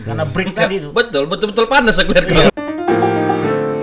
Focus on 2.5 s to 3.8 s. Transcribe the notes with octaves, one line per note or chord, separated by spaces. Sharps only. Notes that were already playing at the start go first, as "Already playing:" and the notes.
D4
D#4
F4
A2 F3 A#3 G4
G4
D#4
G4
D3 A3 C4 A4